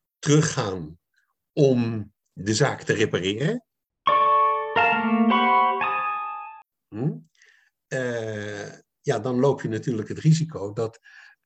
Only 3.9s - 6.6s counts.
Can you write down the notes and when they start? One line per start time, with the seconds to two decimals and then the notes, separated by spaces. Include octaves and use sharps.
4.07 A4 D5 C#6
4.76 A#4 F5 A5
4.92 A3 A#3
5.30 G4 C5 F#5 B5 C#6
5.81 G#5 A5 D#6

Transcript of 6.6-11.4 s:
Hm? Uh, ja, dan loop je natuurlijk het risico dat